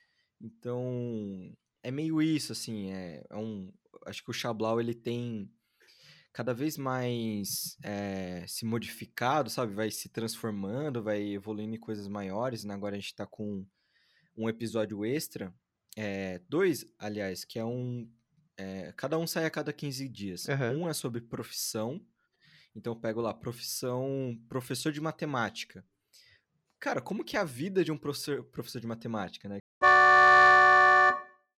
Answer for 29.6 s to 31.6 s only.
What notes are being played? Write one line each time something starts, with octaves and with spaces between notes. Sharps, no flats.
F#4 D5